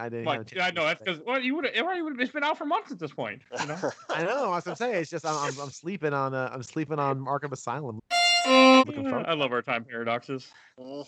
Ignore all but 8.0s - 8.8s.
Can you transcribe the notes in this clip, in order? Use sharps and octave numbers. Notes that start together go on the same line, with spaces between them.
F5
C4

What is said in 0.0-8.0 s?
I didn't. have Like, chance I know that's because well, you would have. It's been out for months at this point. You know? I know. That's what I'm saying. It's just I'm, I'm, I'm sleeping on uh, I'm sleeping on Arkham Asylum.